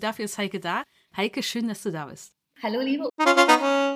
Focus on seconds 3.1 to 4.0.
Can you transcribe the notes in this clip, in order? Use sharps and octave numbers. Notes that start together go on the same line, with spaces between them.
D#4
C#4 F4
C#4 F4
B3 D#4
C#4